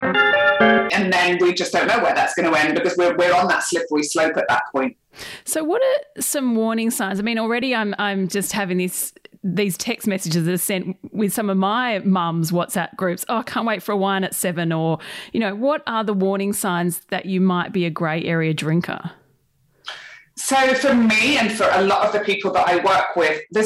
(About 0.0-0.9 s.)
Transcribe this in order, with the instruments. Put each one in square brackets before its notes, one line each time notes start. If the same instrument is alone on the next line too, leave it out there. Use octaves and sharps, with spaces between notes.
[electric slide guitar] F#3 A#3 C4
[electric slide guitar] G#4 [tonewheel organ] F6 A6
[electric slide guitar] D5 G#5
[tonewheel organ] A3 G6 [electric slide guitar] G4 C#5 F5